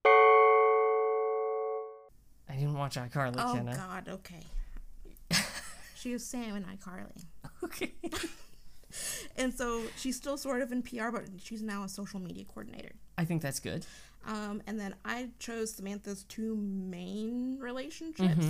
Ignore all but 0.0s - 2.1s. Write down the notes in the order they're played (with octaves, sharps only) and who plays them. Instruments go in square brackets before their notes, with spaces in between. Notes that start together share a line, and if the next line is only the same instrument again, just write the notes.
[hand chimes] A4 C#5 F#5 C#6 C7 C#7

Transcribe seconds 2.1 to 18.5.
I didn't watch iCarly, Oh Jenna. God. Okay. she was Sam in iCarly. Okay. And so she's still sort of in PR, but she's now a social media coordinator. I think that's good. Um, and then I chose Samantha's two main relationships.